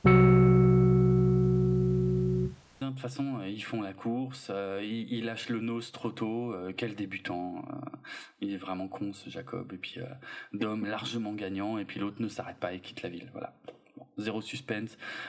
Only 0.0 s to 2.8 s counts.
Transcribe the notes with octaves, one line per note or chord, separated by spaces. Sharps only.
C2 C3 F#3 F#4 E6 C#7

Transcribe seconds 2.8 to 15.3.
Hein. De toute façon, euh, ils font la course, euh, ils, lâchent le nose trop tôt. quel débutant Il est vraiment con ce Jacob. Et puis Dom largement gagnant. Et puis l'autre ne s'arrête pas et quitte la ville. Voilà zéro suspense.